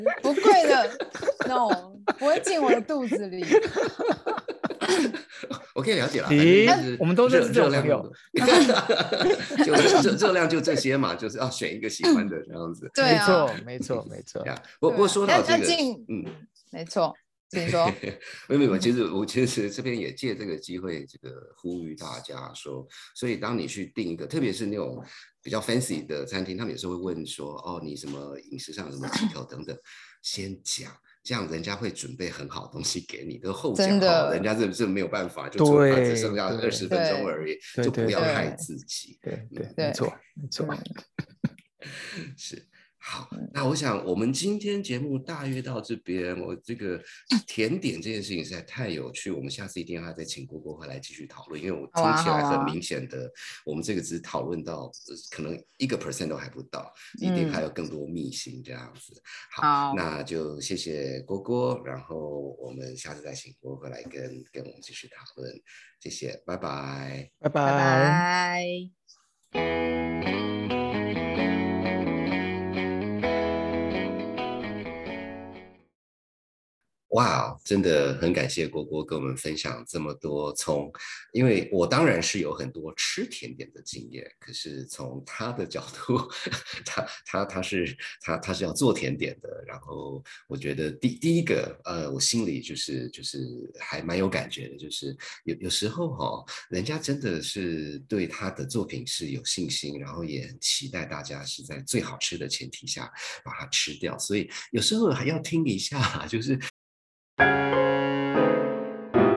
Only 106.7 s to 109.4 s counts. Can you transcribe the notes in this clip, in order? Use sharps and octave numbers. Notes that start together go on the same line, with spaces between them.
C#3 G3 F5 F#5 G#6 D7
C5 C6
D#3 A3 C4 B4
G#2 B2 E4 F4 G4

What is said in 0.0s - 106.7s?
不贵的，no，不会进我的肚子里。我可以了解了，咦，我们都是热量，就热热量就这些嘛，就是要选一个喜欢的这样子。对啊，没错，没错，没错。不不过说到这个，嗯，没错，请说。没有没有，其实我其实这边也借这个机会，这个呼吁大家说，所以当你去订一个，特别是那种 比较 fancy 的餐厅，他们有时候会问说，哦，你什么饮食上什么忌口等等，先讲。这样人家会准备很好东西给你，都后讲好，人家这这没有办法， 就只剩下二十分钟而已，就不要害自己。对对，没错没错，是。好，那我想我们今天节目大约到这边。我这个甜点这件事情实在太有趣，我们下次一定要再请郭郭回来继续讨论，因为我听起来很明显的，我们这个只讨论到 可能一个 percent 都还不到，一定还有更多秘辛这样子。好，那就谢谢郭郭，然后我们下次再请郭回来跟跟我们继续讨论，谢谢，拜拜，拜拜，拜。哇，真的很感谢郭郭跟我们分享这么多。从，因为我当然是有很多吃甜点的经验，可是从他的角度，他他他是他他是要做甜点的。然后我觉得第第一个，呃，我心里就是就是还蛮有感觉的，就是有有时候哈，人家真的是对他的作品是有信心，然后也很期待大家是在最好吃的前提下把它吃掉。所以有时候还要听一下，就是。